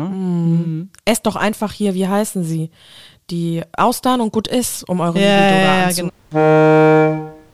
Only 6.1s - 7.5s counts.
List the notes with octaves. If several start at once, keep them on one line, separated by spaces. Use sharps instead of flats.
D#3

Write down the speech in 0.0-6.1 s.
Mhm. Esst doch einfach hier, wie heißen sie? Die Austern und gut ist, um eure Ja, Libido ja, anzuregen.